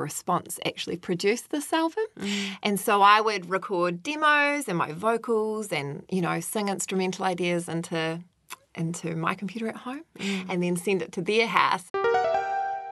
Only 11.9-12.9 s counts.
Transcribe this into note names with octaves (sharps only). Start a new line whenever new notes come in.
G4
A#4
F#5
E5
G5